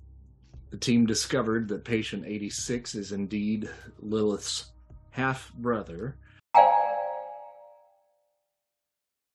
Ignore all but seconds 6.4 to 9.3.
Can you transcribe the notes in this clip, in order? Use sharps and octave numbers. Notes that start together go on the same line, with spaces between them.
C5 D5 F5 G5 G#5 A#5